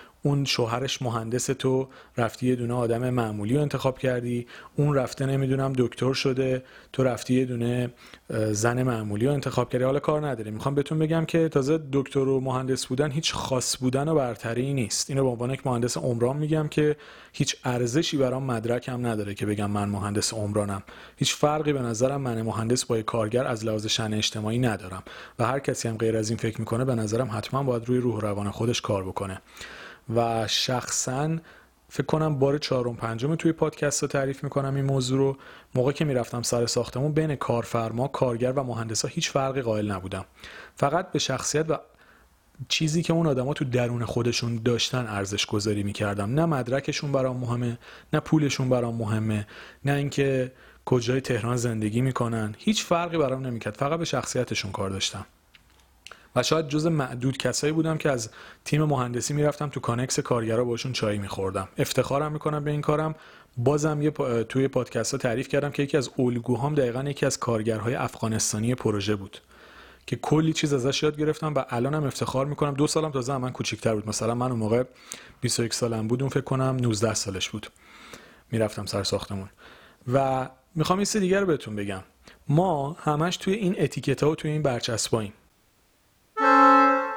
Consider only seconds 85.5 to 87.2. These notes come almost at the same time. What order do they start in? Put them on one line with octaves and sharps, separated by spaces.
A4 C#4 C5